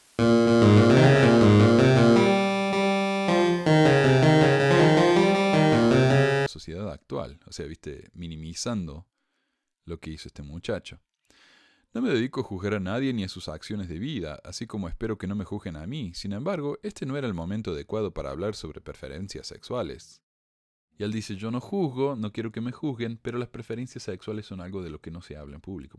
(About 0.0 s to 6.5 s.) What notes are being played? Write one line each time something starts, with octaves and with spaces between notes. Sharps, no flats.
A#2
A#2
G#2
A#2
C3
D#3
C#3
C3
A#2
G#2
A#2
C3
A#2
G3
G3
F3
D#3
C#3
C3
D#3
C#3
C#3
F3
D#3
F3
G3
G3
D#3
A#2
C3
C#3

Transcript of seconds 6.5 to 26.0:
sociedad actual? O sea, viste, minimizando lo que hizo este muchacho. No me dedico a juzgar a nadie ni a sus acciones de vida, así como espero que no me juzguen a mí. Sin embargo, este no era el momento adecuado para hablar sobre preferencias sexuales. Y él dice, yo no juzgo, no quiero que me juzguen, pero las preferencias sexuales son algo de lo que no se habla en público,